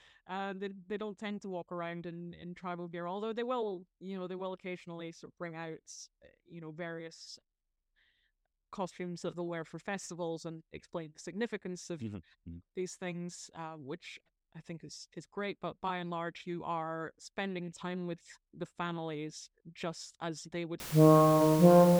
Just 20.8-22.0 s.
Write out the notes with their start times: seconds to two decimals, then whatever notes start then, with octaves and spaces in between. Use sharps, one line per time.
20.92 D#3
21.59 F3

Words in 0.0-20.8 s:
uh they, they don't tend to walk around in in tribal gear although they will you know they will occasionally sort of bring out uh, you know various costumes that they'll wear for festivals and explain the significance of Mhm, mhm. these things uh which I think is is great. But by and large, you are spending time with the families just as they would